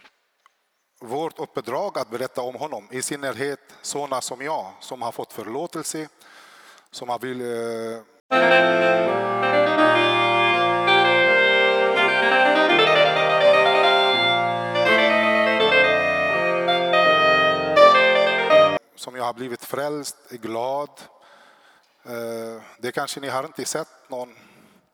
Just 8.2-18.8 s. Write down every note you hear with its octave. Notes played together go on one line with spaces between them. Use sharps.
A2 F3 A3 C4
A#3
C4
C4
A#2 G3 A#3
C4
D4
D#4
A#2 G3 A#3 D#4
F4
A#2 F3 A#3
G4
C5
C3 G3 A#3
C3 G3 A#3 F4
G4
A#3
C4
D4
D#4
C3 D#3 G3 A#3 F4
A4
D#5
D5
F5
D#5
D#5
C3 G3 A#3 D5
D#5
F5
D#5
F5
A#2 F3 A#3
D5
A2 A3 C5
D5
D#5
D#5
D#5
C5
F2 D3 A3 A4
C5
D#5
C3 F3 A#3
F5
D#5
F2 C3 D#3
C3 F3 A3 D5
C5
D5
C5
A#4
G2 D#3 A#3 D#5